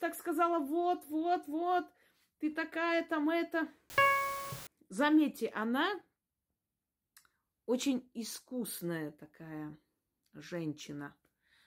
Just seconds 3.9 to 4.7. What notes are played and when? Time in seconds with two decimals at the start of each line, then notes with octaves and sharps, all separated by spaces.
3.98 C#5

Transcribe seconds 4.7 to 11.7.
Заметьте, она очень искусная такая женщина.